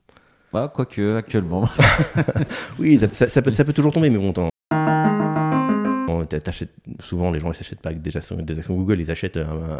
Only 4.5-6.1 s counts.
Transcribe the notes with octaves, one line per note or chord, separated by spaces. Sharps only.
D#3
D#3
G#3
D#3
D#3
C4
G#3
C4